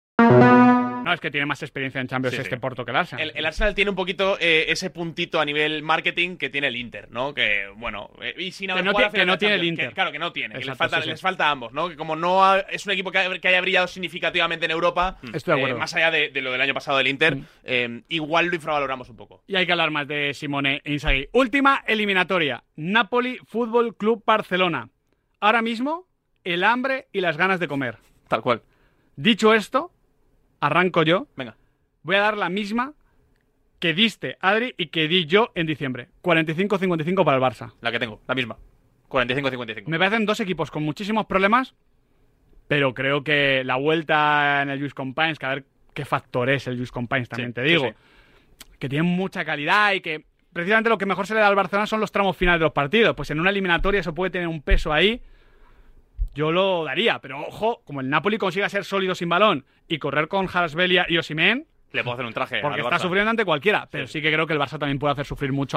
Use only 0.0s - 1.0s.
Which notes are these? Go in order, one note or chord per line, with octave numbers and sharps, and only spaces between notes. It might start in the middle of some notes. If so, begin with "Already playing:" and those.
A#3
B2
B3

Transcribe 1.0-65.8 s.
no, es que tiene más experiencia en Champions Sí, este sí. Porto que el Arsenal. El, el Arsenal tiene un poquito eh, ese puntito a nivel marketing que tiene el Inter, ¿no? Que, bueno, eh, y sin Que haber no jugado tie- la final que no tiene el Inter. que- claro, que no tiene. que les, falta, sí, sí. les falta a ambos, ¿no? Que como no ha- es un equipo que, ha- que haya brillado significativamente en Europa, Estoy de eh, acuerdo. más allá de, de lo del año pasado del Inter, Mm. eh, igual lo infravaloramos un poco. Y hay que hablar más de Simone e Inzaghi. Última eliminatoria. Napoli Fútbol Club Barcelona. Ahora mismo, el hambre y las ganas de comer. Tal cual. Dicho esto, arranco yo. Venga. Voy a dar la misma que diste, Adri, y que di yo en diciembre. 45-55 para el Barça. La que tengo, la misma. 45-55. Me parecen dos equipos con muchísimos problemas, pero creo que la vuelta en el Juice Compines, que a ver qué factor es el Juice Compines, también Sí, te sí, digo, sí. que tienen mucha calidad y que precisamente lo que mejor se le da al Barcelona son los tramos finales de los partidos. Pues en una eliminatoria eso puede tener un peso ahí. Yo lo daría, pero ojo, como el Napoli consiga ser sólido sin balón y correr con Harasbelia y Osimen, Le puedo hacer un traje. porque al está Barça. sufriendo ante cualquiera, pero sí que creo que el Barça también puede hacer sufrir mucho